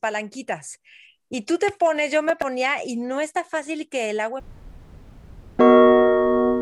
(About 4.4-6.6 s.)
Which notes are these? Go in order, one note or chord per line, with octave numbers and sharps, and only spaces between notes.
B3 F#4 A#4 D#5 C#6